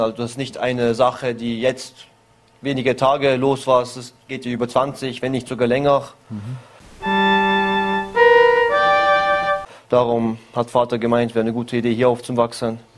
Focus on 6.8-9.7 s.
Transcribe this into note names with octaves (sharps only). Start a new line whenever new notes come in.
G3 A5
A#4 B4
D5 G5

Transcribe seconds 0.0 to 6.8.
Also das ist nicht eine Sache, die jetzt wenige Tage los war. Es geht über 20, wenn nicht sogar länger. Mhm.